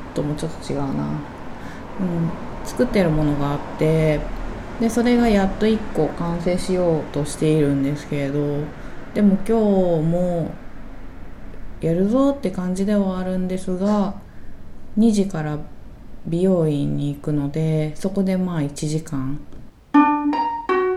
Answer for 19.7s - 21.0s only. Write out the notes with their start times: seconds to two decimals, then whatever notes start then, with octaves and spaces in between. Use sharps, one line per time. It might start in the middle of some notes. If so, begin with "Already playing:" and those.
19.94 D4
20.33 A#5
20.69 F#4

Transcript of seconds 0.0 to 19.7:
ともちょっと違うな、うん、作ってるものがあって でそれがやっと1個完成しようとしているんですけれど でも今日もやるぞって感じではあるんですが 2時から 美容院に行くのでそこでまあ1時間